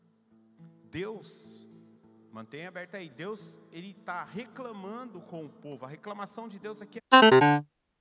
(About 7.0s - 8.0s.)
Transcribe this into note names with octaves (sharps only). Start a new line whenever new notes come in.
C4
A3
C3
D3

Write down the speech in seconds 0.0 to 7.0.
Deus, mantenha aberta aí, Deus, Ele está reclamando com o povo, a reclamação de Deus aqui